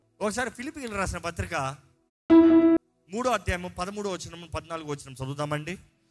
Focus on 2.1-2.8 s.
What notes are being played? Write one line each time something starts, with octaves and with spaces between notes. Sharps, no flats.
E4
E4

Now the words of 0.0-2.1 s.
ఒకసారి ఫిలిపిన్లు రాసిన పత్రిక